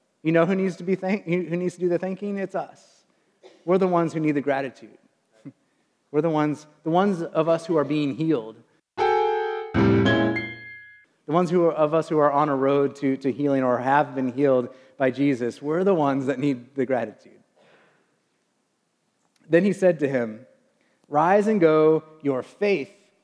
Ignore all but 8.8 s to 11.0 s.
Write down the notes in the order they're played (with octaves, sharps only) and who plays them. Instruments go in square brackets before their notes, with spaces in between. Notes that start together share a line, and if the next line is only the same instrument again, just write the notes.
[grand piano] F#4 G#4 A4 G5
F2 A2 C3 G3
A#2 G#3 C#4 E4 G#6 G7
C7